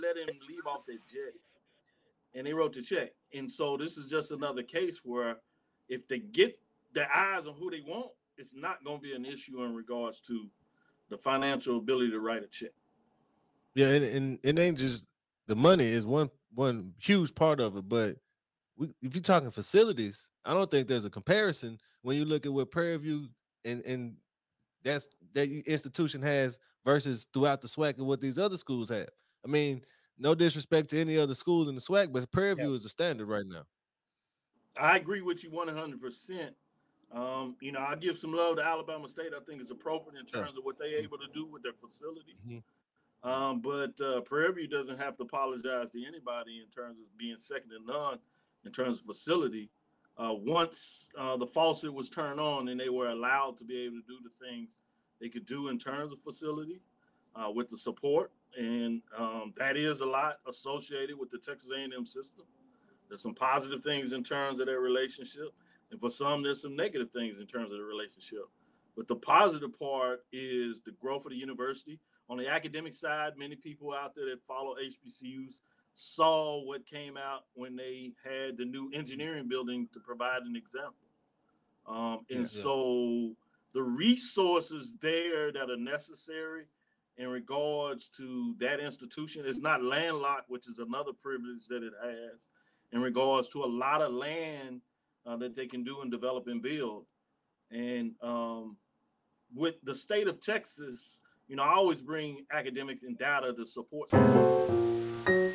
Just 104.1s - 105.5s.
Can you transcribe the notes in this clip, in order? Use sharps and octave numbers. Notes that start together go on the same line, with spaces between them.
A2 C3 G#3 B3
F#4 A4 C5
A#2
F#3 A#6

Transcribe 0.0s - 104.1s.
let him leave off that jet, and they wrote the check. And so this is just another case where if they get their eyes on who they want, it's not going to be an issue in regards to the financial ability to write a check. Yeah, and, and it ain't just the money is one one huge part of it, but we, if you're talking facilities, I don't think there's a comparison when you look at what Prairie View and and that's that institution has versus throughout the SWAC and what these other schools have. I mean, no disrespect to any other school in the SWAC, but Prairie View is the standard right now. I agree with you 100%. Um, you know, I give some love to Alabama State. I think it's appropriate in Yeah. terms of what they're able to do with their facilities. Mhm. Um, but uh, Prairie View doesn't have to apologize to anybody in terms of being second to none in terms of facility. Uh, once uh, the faucet was turned on and they were allowed to be able to do the things they could do in terms of facility uh, with the support, and um, that is a lot associated with the Texas A&M system. There's some positive things in terms of their relationship, and for some, there's some negative things in terms of the relationship. But the positive part is the growth of the university. On the academic side, many people out there that follow HBCUs saw what came out when they had the new engineering building to provide an example. Um, and Yeah. so the resources there that are necessary in regards to that institution is not landlocked, which is another privilege that it has in regards to a lot of land uh, that they can do and develop and build. And um, with the state of Texas, you know, I always bring academics and data to support